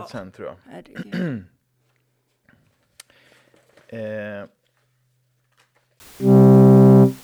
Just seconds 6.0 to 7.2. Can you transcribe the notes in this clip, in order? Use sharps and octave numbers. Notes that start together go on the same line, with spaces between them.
C3 G3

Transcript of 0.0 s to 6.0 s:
det sen tror jag. Herregud. Eh,